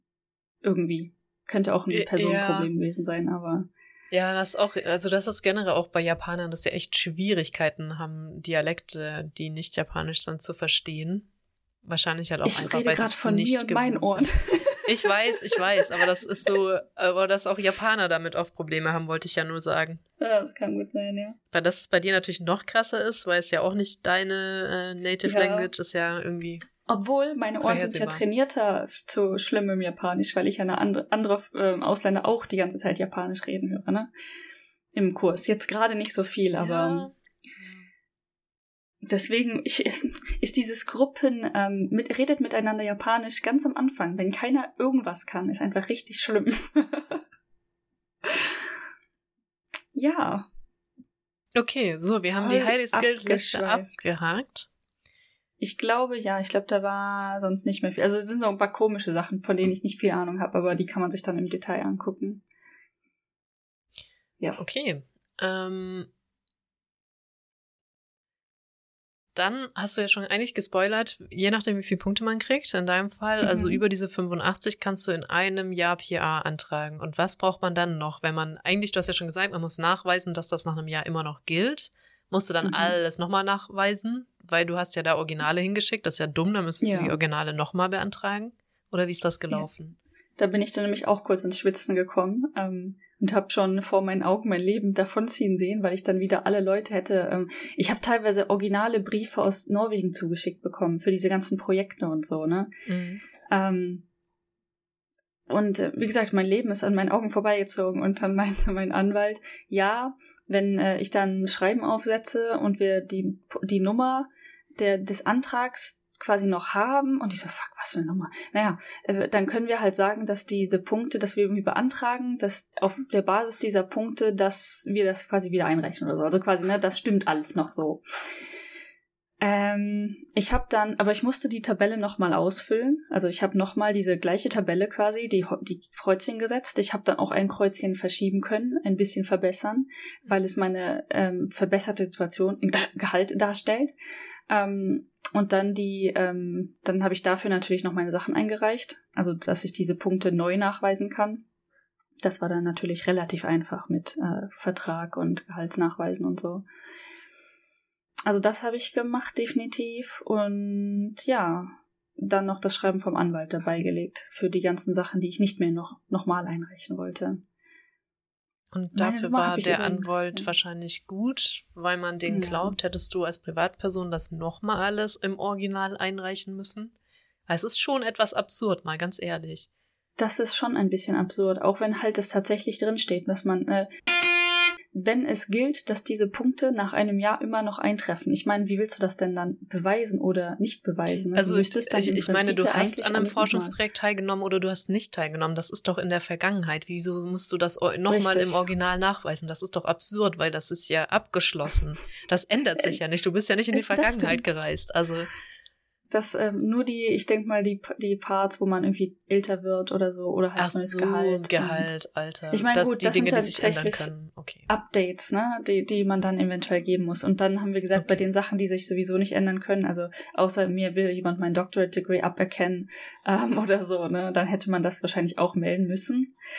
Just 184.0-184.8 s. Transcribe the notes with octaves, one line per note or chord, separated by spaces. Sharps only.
F4
F4